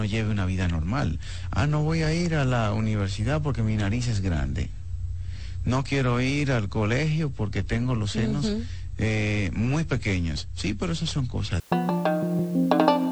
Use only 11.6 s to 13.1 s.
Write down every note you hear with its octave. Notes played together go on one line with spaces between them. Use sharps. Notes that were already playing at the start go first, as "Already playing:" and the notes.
F3 B3
F3 D4
D#3 D#4
F3
F3
C4
D3 D#4
D#3
C4 D4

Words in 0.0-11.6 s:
no lleve una vida normal. Ah, no voy a ir a la universidad porque mi nariz es grande. No quiero ir al colegio porque tengo los senos eh, muy pequeños. Sí, pero esas son cosas